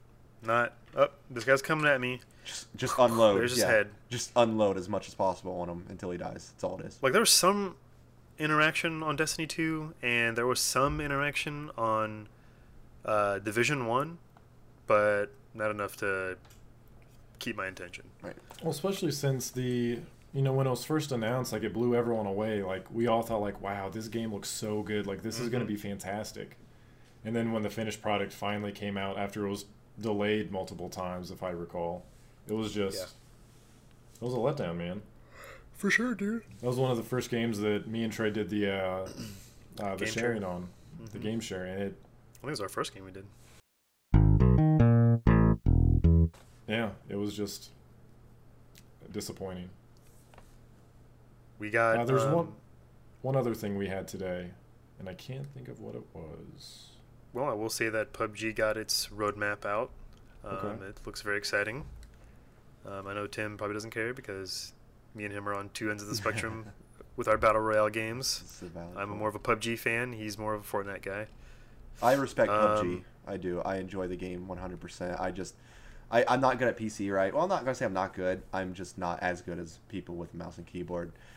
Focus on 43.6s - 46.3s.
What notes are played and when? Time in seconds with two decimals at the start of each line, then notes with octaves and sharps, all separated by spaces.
44.14 G#1
44.40 B1
44.58 D#3
44.80 A#2
45.27 A1
45.66 E1
46.04 E2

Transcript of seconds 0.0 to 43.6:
Not up. this guy's coming at me. Just, just unload. There's his yeah. head. Just unload as much as possible on him until he dies. That's all it is. Like there was some interaction on Destiny 2 and there was some interaction on uh, Division 1, but not enough to keep my attention. Right. Well, especially since the you know when it was first announced, like it blew everyone away. Like we all thought, like, wow, this game looks so good. Like this is going to be fantastic. And then when the finished product finally came out after it was delayed multiple times, if I recall, it was just Yeah. it was a letdown, man. For sure, dude. That was one of the first games that me and Trey did the uh, uh, the Game sharing share. on, the Mhm. game sharing. And it I think it was our first game we did.